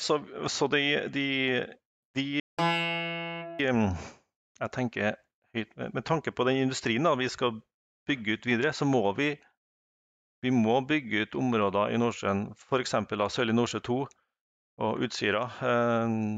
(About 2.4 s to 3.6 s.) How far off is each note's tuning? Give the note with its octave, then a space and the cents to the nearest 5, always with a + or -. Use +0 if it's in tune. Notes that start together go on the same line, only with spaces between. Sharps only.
E3 +35